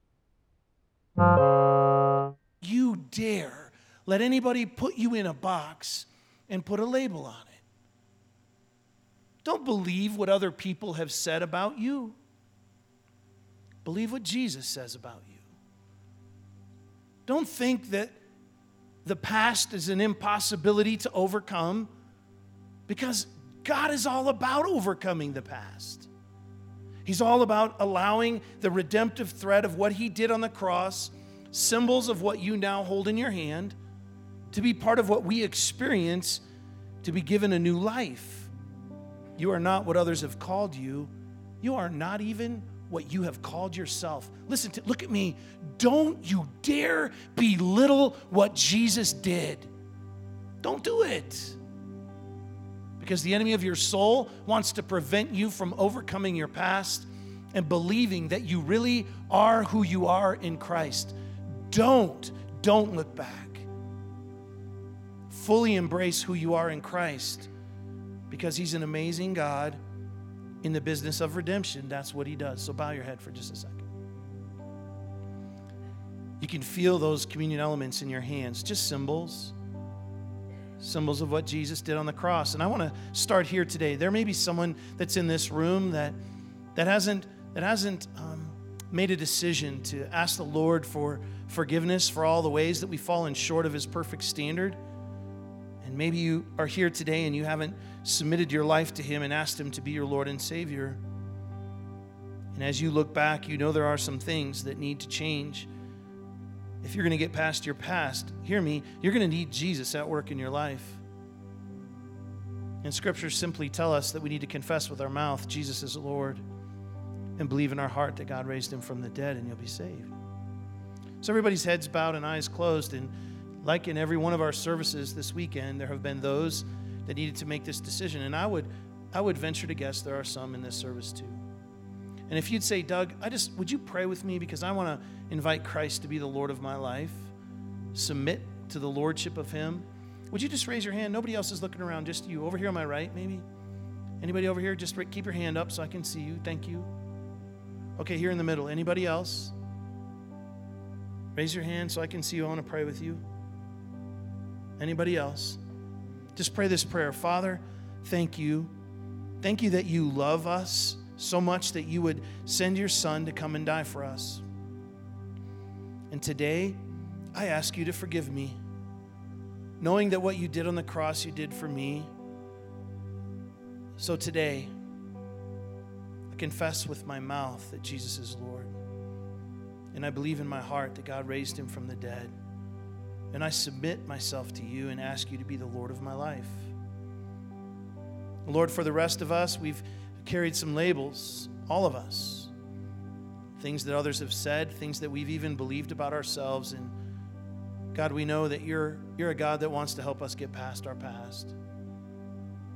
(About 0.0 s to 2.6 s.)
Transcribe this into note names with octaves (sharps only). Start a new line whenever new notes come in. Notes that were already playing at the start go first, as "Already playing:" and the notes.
G2 F3
C#3 C5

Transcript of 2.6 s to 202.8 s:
you dare let anybody put you in a box and put a label on it. Don't believe what other people have said about you. Believe what Jesus says about you. Don't think that the past is an impossibility to overcome because God is all about overcoming the past. He's all about allowing the redemptive thread of what He did on the cross, symbols of what you now hold in your hand, to be part of what we experience, to be given a new life. You are not what others have called you. You are not even what you have called yourself. Listen to look at me. Don't you dare belittle what Jesus did. Don't do it because the enemy of your soul wants to prevent you from overcoming your past and believing that you really are who you are in Christ. Don't, don't look back. Fully embrace who you are in Christ because He's an amazing God in the business of redemption. That's what He does. So bow your head for just a second. You can feel those communion elements in your hands, just symbols symbols of what Jesus did on the cross. And I want to start here today. There may be someone that's in this room that that hasn't that hasn't um, made a decision to ask the Lord for forgiveness for all the ways that we've fallen short of His perfect standard. And maybe you are here today and you haven't submitted your life to Him and asked Him to be your Lord and Savior. And as you look back, you know there are some things that need to change if you're going to get past your past, hear me, you're going to need Jesus at work in your life. And scriptures simply tell us that we need to confess with our mouth Jesus is Lord and believe in our heart that God raised him from the dead and you'll be saved. So everybody's heads bowed and eyes closed. And like in every one of our services this weekend, there have been those that needed to make this decision. And I would, I would venture to guess there are some in this service too. And if you'd say, Doug, I just, would you pray with me? Because I want to invite Christ to be the Lord of my life, submit to the Lordship of Him. Would you just raise your hand? Nobody else is looking around, just you. Over here on my right, maybe? Anybody over here? Just keep your hand up so I can see you. Thank you. Okay, here in the middle. Anybody else? Raise your hand so I can see you. I want to pray with you. Anybody else? Just pray this prayer Father, thank you. Thank you that you love us so much that you would send your son to come and die for us. And today, I ask you to forgive me, knowing that what you did on the cross, you did for me. So today, I confess with my mouth that Jesus is Lord. And I believe in my heart that God raised him from the dead. And I submit myself to you and ask you to be the Lord of my life. Lord, for the rest of us, we've carried some labels, all of us. Things that others have said, things that we've even believed about ourselves. And God, we know that you're, you're a God that wants to help us get past our past.